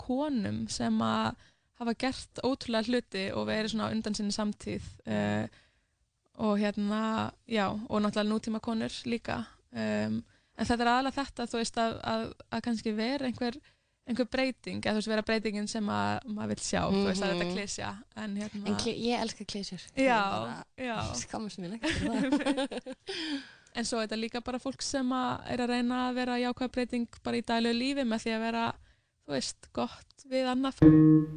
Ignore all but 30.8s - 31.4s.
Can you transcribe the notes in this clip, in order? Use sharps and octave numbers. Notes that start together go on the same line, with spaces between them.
D#3